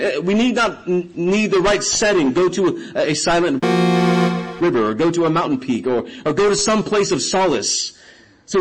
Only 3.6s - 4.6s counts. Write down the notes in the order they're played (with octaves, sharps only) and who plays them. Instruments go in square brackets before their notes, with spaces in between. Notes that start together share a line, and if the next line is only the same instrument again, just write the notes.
[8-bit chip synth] F3 A#3 F#4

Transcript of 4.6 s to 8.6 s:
river or go to a mountain peak or, or go to some place of solace so